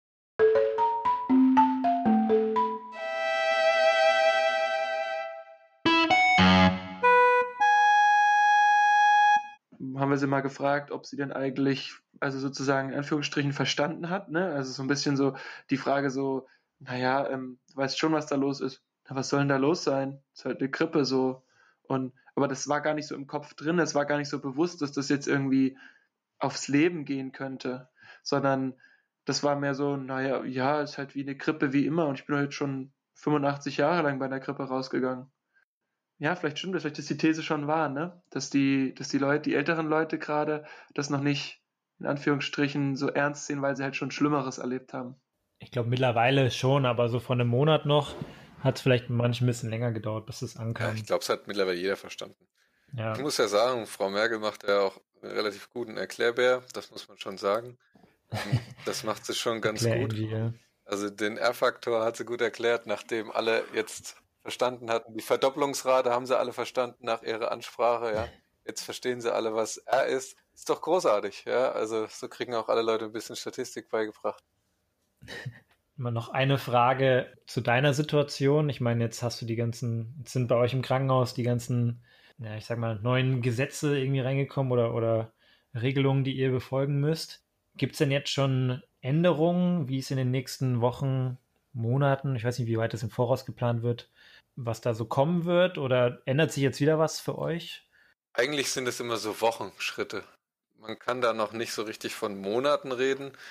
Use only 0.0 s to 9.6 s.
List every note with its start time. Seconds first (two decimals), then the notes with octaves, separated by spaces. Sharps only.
0.39 A4
0.55 C#5
0.78 A#5
1.05 B5
1.30 C4
1.57 A5
1.84 F5
2.06 A3
2.29 A4
2.56 B5
2.99 E5 G5
5.86 E4
6.11 F#5
6.38 F#2
7.03 B4
7.61 G#5